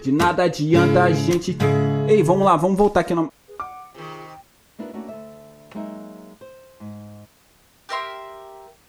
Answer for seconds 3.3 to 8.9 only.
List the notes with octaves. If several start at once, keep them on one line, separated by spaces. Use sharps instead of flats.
G#4 B4
F#5 D6
C3 D#3 F4 G#4
G5
A#3 B3 D4 E4 F#4 A#4
A3 A#3 C#4 D4 F#4
D2 A4 E5
F#3 G#3 A#3 D#4 D#5 E5
C5
G#2
G4 A#4 E5 C6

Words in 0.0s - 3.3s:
De nada adianta a gente. Ei, vamos lá, vamos voltar aqui.